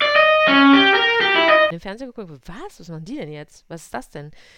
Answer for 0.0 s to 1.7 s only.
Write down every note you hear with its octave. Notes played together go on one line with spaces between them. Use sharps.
D5
D#5
C#4
G4
A#4
G4
E4
D#5